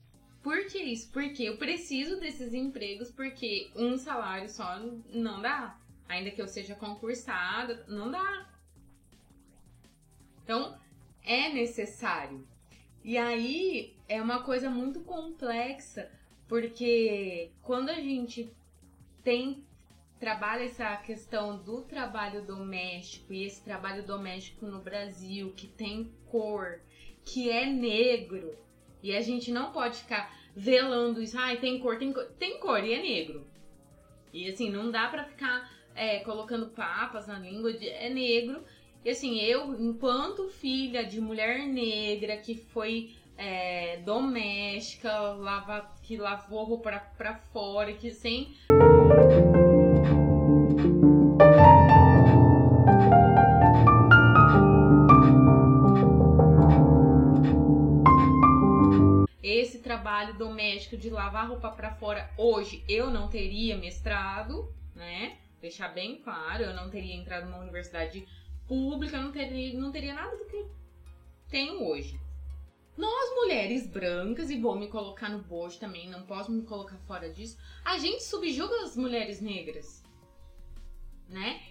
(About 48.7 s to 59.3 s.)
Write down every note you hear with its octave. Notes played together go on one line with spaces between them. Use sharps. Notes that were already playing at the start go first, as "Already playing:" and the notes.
Already playing: F1 D3 A4
D#2 A#4
D#2
D5
D#2 C5
F3
F3 C5
D3
D2
D2
D2
D3
D3
F3
D3
D3
D#3 D5
F1 A5
A#5
F1
A5
F1
A#1
A#1
A#1
A#1
G3 G5
D#2
F5
D#2
G5
D#2
A#1 A5
A2
D6
A#1
F6
A#1
D2 D#6
G3
D2
D3
C2 D6
C3
C2
C2
G3
D#2
D#2
D#2
D2
C3
C3
C3
D2
D2
D3
D2
F2 C6
F2
F2 D6
G3
G2
G1